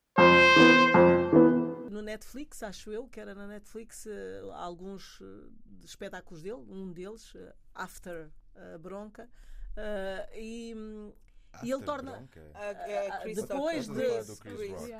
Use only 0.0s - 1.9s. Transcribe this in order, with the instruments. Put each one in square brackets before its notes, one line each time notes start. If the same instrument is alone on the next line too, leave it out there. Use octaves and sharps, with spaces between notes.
[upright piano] F2 [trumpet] C5
[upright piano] E3 B3
F2
E3 B3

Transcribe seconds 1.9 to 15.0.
no Netflix, acho eu, que era na Netflix, eh, alguns eh, espetáculos dele, um deles, eh, After a Bronca. e e ele torna. É, é Chris depois de.